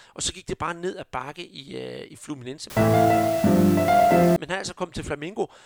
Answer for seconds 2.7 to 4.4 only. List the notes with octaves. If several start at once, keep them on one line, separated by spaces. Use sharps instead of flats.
A2 E3 E5
F5
E5
G2 F3
E5
F5
E5
F3 E5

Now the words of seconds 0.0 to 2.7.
Og så gik det bare ned ad bakke i, øh, i Fluminense.